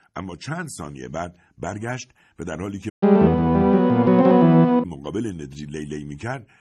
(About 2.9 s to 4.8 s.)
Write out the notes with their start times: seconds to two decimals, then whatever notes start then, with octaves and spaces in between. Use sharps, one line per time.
3.02 G3 G#3
3.15 A3
3.21 E2
3.26 B3
3.38 E2
3.55 G3
3.73 F#3
3.90 A#2
4.07 F#3 B3
4.19 C4
4.25 F#3
4.30 B3
4.41 E3